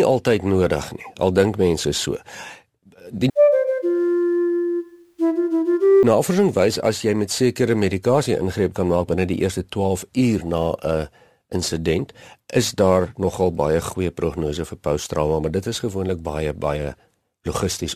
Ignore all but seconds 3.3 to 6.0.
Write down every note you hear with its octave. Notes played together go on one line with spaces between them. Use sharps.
D5
C5
C5
F4
E4
F4
E4
F4
G4